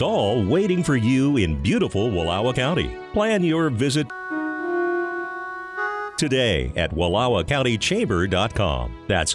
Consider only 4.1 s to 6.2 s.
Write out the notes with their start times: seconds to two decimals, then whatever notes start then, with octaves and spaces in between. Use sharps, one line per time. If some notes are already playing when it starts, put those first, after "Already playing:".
Already playing: F#4
4.31 D#4
4.61 F4
5.77 G#4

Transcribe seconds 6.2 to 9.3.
today at WallowaCountyChamber.com. That's